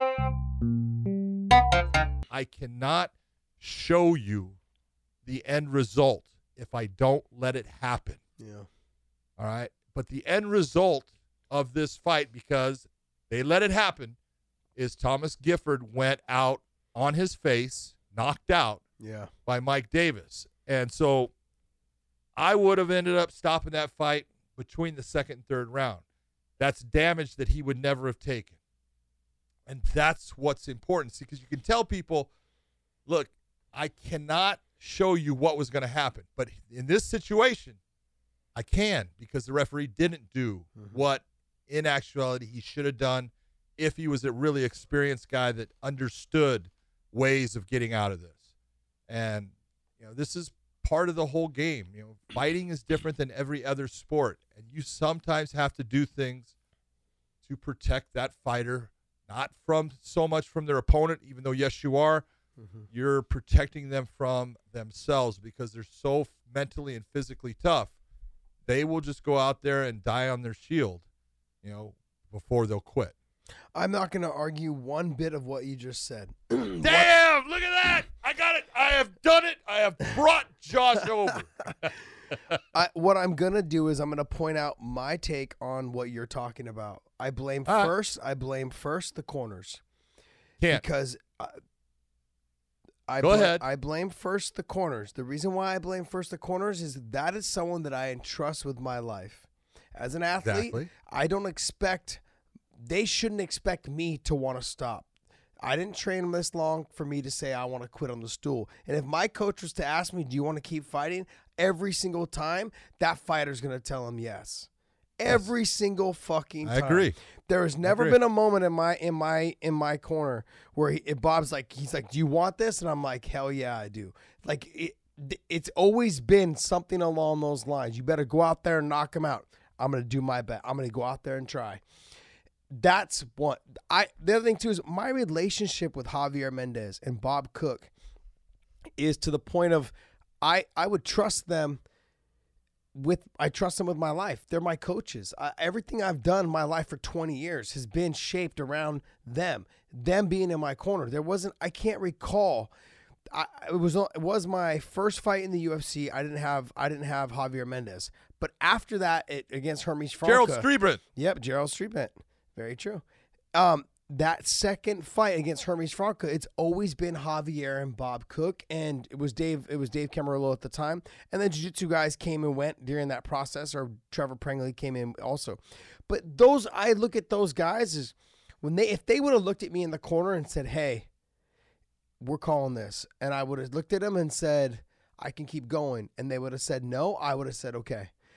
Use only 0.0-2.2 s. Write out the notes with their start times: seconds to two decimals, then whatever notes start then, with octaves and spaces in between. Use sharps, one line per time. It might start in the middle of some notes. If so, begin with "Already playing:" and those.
Already playing: C4
0.18 C2
0.62 A#2
1.06 G3
1.51 C2 B3
1.72 F3
1.94 C2 D#3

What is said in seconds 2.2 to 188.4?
I cannot show you the end result if I don't let it happen. Yeah. All right. But the end result of this fight, because they let it happen, is Thomas Gifford went out on his face, knocked out, yeah. by Mike Davis. And so I would have ended up stopping that fight between the second and third round. That's damage that he would never have taken. And that's what's important. See, because you can tell people, look, I cannot show you what was going to happen. But in this situation, I can because the referee didn't do mm-hmm. what in actuality he should have done if he was a really experienced guy that understood ways of getting out of this. And you know, this is part of the whole game. You know, fighting is different than every other sport, and you sometimes have to do things to protect that fighter, not from so much from their opponent, even though yes, you are. Mm-hmm. You're protecting them from themselves because they're so mentally and physically tough. They will just go out there and die on their shield, you know, before they'll quit. I'm not going to argue one bit of what you just said. Damn! Look at that! I got it. I have done it. I have brought Josh over. I, what I'm gonna do is I'm gonna point out my take on what you're talking about. I blame uh, first. I blame first the corners. Can't because. I, I Go bl- ahead. I blame first the corners. The reason why I blame first the corners is that is someone that I entrust with my life. As an athlete, exactly. I don't expect they shouldn't expect me to want to stop. I didn't train them this long for me to say I want to quit on the stool. And if my coach was to ask me, "Do you want to keep fighting?" every single time, that fighter's going to tell him yes. Every yes. single fucking time. I agree. There has never been a moment in my in my in my corner where he, Bob's like he's like, "Do you want this?" and I'm like, "Hell yeah, I do." Like it, it's always been something along those lines. You better go out there and knock him out. I'm going to do my best. I'm going to go out there and try that's what I. The other thing too is my relationship with Javier Mendez and Bob Cook is to the point of I I would trust them with I trust them with my life. They're my coaches. Uh, everything I've done in my life for 20 years has been shaped around them, them being in my corner. There wasn't I can't recall I, it was it was my first fight in the UFC. I didn't have I didn't have Javier Mendez, but after that, it against Hermes Franca, Gerald Strebendt. Yep, Gerald Strebendt. Very true. Um, that second fight against Hermes Franca, it's always been Javier and Bob Cook, and it was Dave. It was Dave Camarillo at the time, and then Jiu-Jitsu guys came and went during that process, or Trevor Prangley came in also. But those, I look at those guys as when they, if they would have looked at me in the corner and said, "Hey, we're calling this," and I would have looked at them and said, "I can keep going," and they would have said no, I would have said, "Okay."